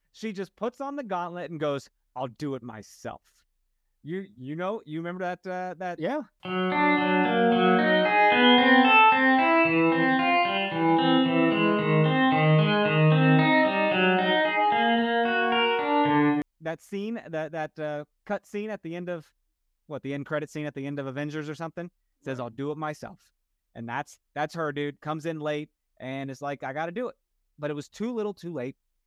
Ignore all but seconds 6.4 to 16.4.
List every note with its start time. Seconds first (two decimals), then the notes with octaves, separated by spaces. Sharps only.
6.45 F#3
6.72 D4
6.98 F#3
7.25 A#3
7.52 F#3
7.79 D#4
8.05 G#4
8.32 B3
8.58 C4
8.85 A4
9.12 C4
9.39 E4
9.65 E3
9.92 C4
10.19 F4
10.45 G3
10.72 E3
10.99 C4
11.26 E3
11.52 G#3
11.79 D#3
12.05 C4
12.32 D#3
12.59 G#3
12.85 D#3
13.12 C4
13.39 D#4
13.65 G3
13.91 F#3
14.19 D#4
14.45 G#4
14.72 A#3
14.98 A#3
15.25 F#4
15.52 A#4
15.79 D4
16.05 D3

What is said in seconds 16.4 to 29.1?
that scene that that uh, cut scene at the end of what the end credit scene at the end of Avengers or something It says I'll do it myself, and that's that's her dude comes in late and it's like I got to do it, but it was too little, too late.